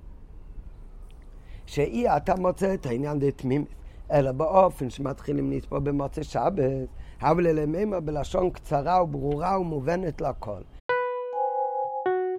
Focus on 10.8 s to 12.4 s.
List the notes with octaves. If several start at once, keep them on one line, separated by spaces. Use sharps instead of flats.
B4 B5
C5 G5 G#5
F#4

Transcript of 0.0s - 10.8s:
שאי אתה מוצא את העניין לתמימות, אלא באופן שמתחילים לספור במוצא שבת, אבל אלממה בלשון קצרה וברורה ומובנת לכל,